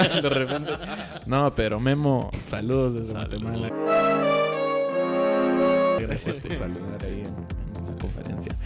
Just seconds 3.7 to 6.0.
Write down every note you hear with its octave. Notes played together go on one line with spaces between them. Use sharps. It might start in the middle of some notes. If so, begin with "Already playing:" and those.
Already playing: D#3 G#3 C#4
E5
D5
C#5
F3 G#3 C4 C#5
C#5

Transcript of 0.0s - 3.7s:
De repente. No, pero Memo, saludos desde Guatemala.